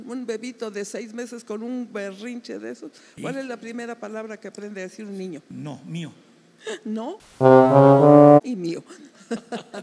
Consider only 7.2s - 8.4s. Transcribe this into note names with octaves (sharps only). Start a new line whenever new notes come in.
C3
C#3
D3